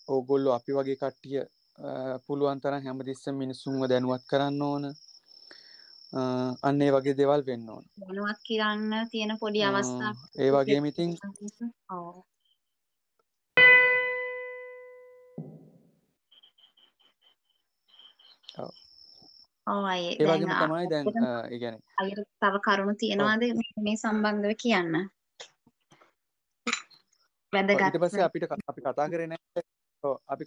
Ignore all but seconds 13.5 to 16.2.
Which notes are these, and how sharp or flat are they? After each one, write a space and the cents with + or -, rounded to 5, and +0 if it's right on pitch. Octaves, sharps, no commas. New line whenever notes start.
B4 +20